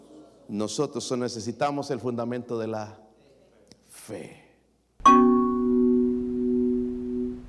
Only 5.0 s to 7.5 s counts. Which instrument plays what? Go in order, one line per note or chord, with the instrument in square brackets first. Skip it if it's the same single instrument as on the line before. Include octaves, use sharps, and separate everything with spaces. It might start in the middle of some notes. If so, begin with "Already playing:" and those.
[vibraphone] B3 F#4 [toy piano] C#4 C#6